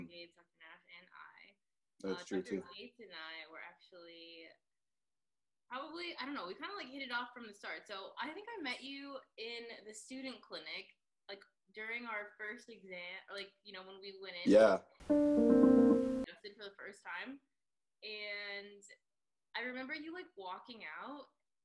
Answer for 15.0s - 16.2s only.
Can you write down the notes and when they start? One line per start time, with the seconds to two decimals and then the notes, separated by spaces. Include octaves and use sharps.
15.10 D4
15.37 A#3
15.49 C4
15.63 C4
15.77 A#3
15.90 C4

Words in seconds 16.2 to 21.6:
For the first time, and I remember you like walking out,